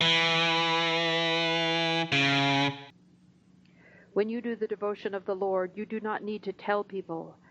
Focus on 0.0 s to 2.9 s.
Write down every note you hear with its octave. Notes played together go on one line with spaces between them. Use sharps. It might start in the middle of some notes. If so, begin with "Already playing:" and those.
E3
C#3